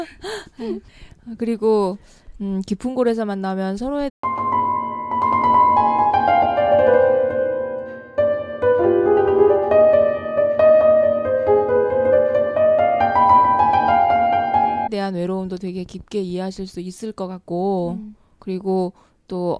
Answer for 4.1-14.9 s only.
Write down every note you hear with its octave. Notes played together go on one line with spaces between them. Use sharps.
C6
C6
B5
B5
C6
C6
B5
B5
G#5
G#5
G5
F5
F5
D5
D5
C5
B4
C5
C5
D5
B4
F4
G4
G#4
G4
G4
G#4
D5
D#5
D5
D5
D#5
D#5
D5
C5
G#4
B4
C5
C5
D5
D5
D#5
F5
G5
B5
B5
B5
G#5
G5
F5
F5
G5
G#5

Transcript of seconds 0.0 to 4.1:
그리고 음, 깊은 골에서 만나면 서로에